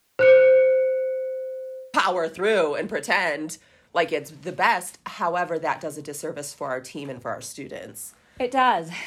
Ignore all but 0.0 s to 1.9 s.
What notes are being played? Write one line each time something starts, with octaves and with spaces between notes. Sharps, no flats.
C5 F#6 C#7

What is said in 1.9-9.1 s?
power through and pretend like it's the best however that does a disservice for our team and for our students It does.